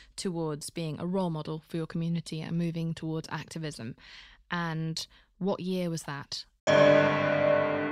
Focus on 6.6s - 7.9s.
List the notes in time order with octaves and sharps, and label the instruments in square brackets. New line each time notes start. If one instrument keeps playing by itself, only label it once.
[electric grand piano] G#1 G2 D3 [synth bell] D5 D#5